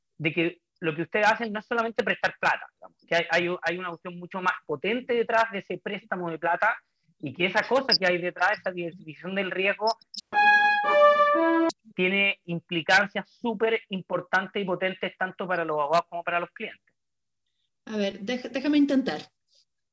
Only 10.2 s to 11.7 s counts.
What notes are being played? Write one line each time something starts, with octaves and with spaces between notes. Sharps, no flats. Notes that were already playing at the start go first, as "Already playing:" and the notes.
G#5
D5
E4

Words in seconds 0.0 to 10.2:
de que lo que ustedes hacen no es solamente prestar plata, que hay, hay, hay, una opción mucho más potente detrás de ese préstamo de plata y que esa cosa que hay detrás, de esa diversificación del riesgo,